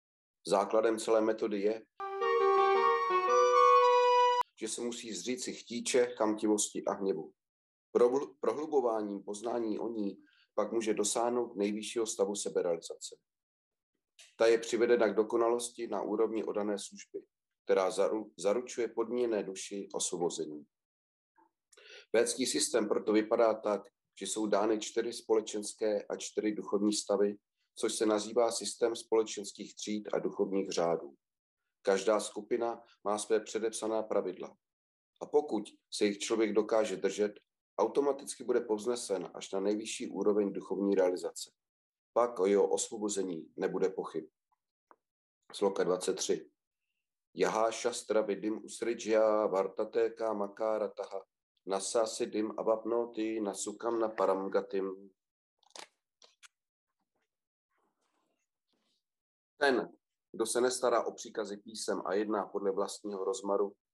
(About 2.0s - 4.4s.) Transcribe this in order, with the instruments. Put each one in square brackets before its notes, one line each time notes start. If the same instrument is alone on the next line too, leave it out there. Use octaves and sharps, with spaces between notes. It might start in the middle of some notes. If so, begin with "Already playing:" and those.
Already playing: [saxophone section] G4
[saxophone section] A#4 [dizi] C#6 D6
[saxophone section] G4
G4
A#4
F#4
[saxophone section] B4 [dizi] D6
[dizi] C#6
B5